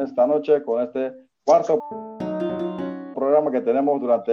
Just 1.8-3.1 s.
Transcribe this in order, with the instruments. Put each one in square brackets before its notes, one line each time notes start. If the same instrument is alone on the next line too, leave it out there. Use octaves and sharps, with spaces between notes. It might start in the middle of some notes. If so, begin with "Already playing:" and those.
Already playing: [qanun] D4
[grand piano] A3
[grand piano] F#3 [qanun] D#4
[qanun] F4
[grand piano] F#3
[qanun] F4
[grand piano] C#4 [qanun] F#4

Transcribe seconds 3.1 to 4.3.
programa que tenemos durante